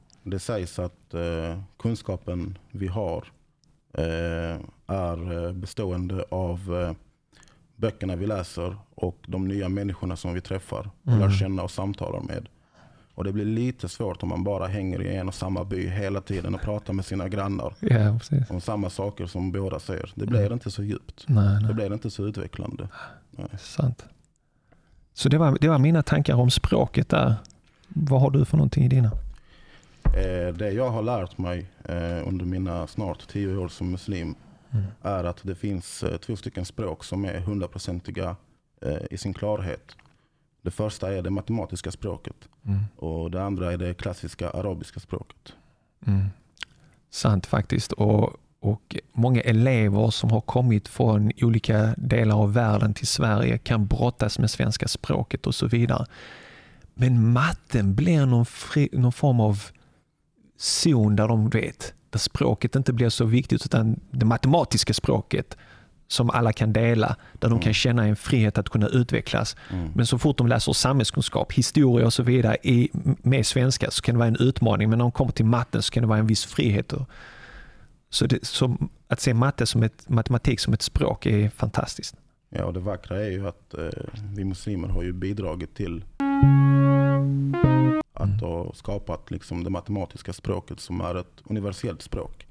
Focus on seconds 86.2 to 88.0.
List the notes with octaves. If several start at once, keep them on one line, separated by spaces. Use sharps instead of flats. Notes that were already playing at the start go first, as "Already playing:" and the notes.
Already playing: C#4
C#3
F4
C3 D#4